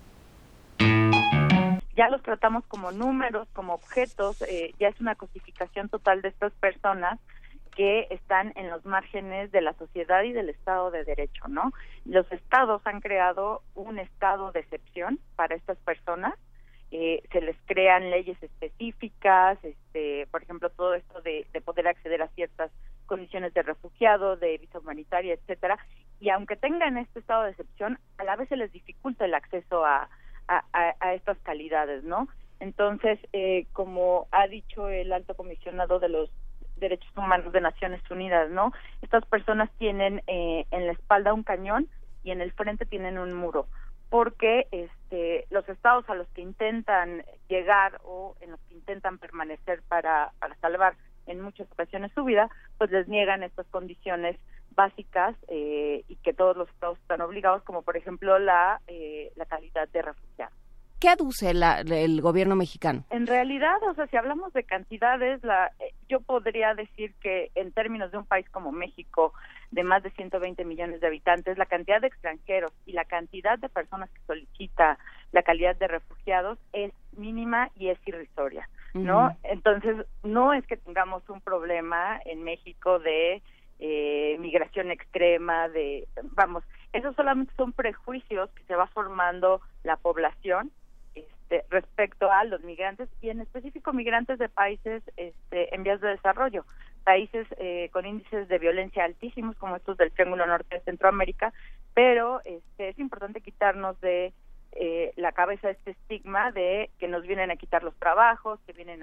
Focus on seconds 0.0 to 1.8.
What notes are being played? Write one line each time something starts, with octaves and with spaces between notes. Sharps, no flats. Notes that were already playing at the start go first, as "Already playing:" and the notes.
A2
G#5
D2
F#3